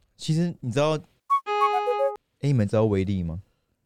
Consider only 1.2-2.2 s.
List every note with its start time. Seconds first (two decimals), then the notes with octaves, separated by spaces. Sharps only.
1.30 C#6
1.47 G#4
1.61 C#6
1.73 F#5
1.86 B4
1.99 C#5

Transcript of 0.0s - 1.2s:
其实你知道，